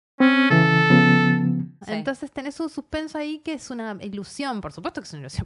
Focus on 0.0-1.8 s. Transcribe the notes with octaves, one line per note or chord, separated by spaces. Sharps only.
C4 C#4
C#3 E3 A4
C#3 F3 B3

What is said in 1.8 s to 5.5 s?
Sí. Entonces tenés un suspenso ahí que es una ilusión, por supuesto que es una ilusión,